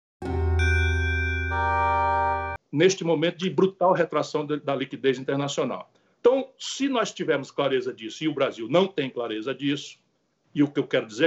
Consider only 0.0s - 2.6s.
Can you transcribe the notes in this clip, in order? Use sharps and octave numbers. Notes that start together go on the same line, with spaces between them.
E2 C3 F#4
F#6 G6 D7
G4 A#4 D5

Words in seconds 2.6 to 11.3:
neste momento de brutal retração da liquidez internacional. Então, se nós tivermos clareza disso e o Brasil não tem clareza disso, e o que eu quero dizer